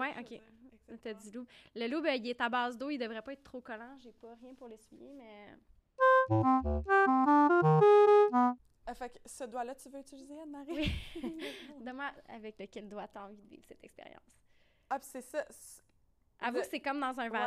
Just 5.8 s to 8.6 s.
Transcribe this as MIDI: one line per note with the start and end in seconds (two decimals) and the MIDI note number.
6.01 6.21 72
6.30 6.39 45
6.44 6.57 60
6.62 6.78 38
6.88 7.03 67
7.07 7.26 60
7.26 7.48 62
7.50 7.60 65
7.62 7.81 51
7.81 8.05 68
8.07 8.24 68
8.32 8.48 59